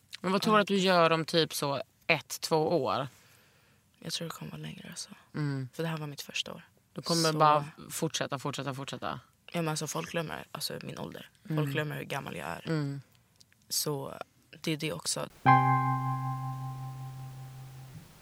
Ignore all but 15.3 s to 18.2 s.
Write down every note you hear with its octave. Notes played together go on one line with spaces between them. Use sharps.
C3 G5 G#5 C6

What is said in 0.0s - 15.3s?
Men vad tror du att du gör om typ så ett, två år? Jag tror det kommer vara längre alltså. Mm. För det här var mitt första år. Du kommer Så- bara fortsätta, fortsätta, fortsätta. Ja, men alltså, folk glömmer alltså, min ålder. Folk Mm. glömmer hur gammal jag är. Mm. Så det är det också.